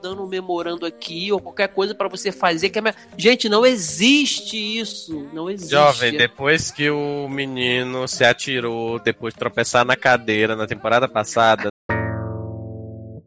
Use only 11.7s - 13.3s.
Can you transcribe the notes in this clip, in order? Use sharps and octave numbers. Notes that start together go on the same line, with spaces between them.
F2 A2 D5 A#5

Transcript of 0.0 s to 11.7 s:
dando um memorando aqui, ou qualquer coisa pra você fazer. Que é minha... Gente, não existe isso. Não existe. Jovem, depois que o menino se atirou, depois de tropeçar na cadeira na temporada passada,